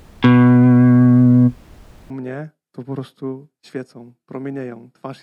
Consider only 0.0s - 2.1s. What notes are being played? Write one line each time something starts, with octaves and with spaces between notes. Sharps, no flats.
B2